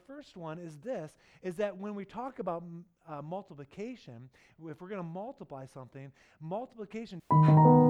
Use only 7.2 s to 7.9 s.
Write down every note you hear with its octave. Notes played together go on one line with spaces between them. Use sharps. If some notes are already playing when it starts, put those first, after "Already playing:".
D#3 B5
D#3
A#5
B3